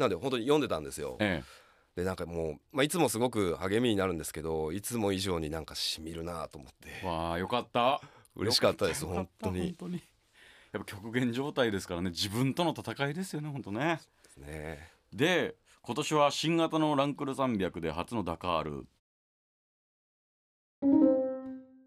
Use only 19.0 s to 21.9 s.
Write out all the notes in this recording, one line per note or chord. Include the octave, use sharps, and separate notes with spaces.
C#4
D#4
C4